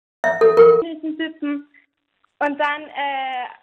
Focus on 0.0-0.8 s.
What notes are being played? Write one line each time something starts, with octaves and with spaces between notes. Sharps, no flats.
E5
A4
A#4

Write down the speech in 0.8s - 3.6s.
mit dem Typen. Und dann, äh,